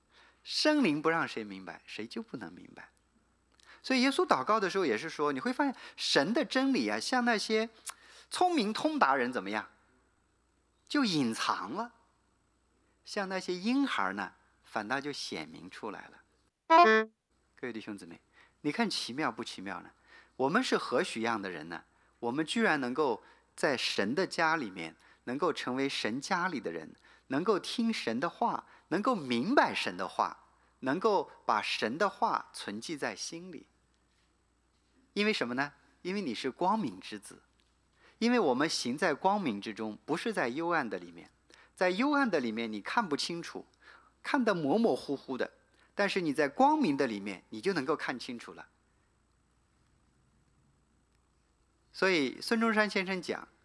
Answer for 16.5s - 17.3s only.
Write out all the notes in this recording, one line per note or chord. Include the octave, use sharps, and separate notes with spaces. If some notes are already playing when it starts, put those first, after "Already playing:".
E4
F4
A3